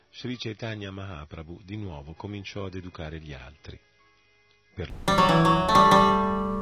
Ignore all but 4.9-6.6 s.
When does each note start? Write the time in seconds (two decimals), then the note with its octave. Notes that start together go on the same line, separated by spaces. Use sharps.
5.08 G3
5.18 F#3
5.29 E3
5.45 F#3
5.69 A3
5.75 G3
5.91 G3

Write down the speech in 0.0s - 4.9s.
Sri Chaitanya Mahaprabhu di nuovo cominciò ad educare gli altri. Per